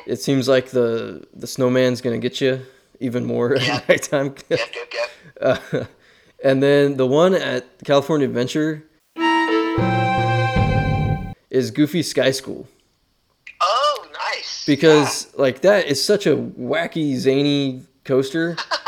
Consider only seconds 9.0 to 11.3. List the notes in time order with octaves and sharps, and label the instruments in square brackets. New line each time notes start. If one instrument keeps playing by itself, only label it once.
[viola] E4 A#5
E4 A4
[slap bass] A#2 F#3 [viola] C5 G5
[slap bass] A#2
D1 G#1 F#2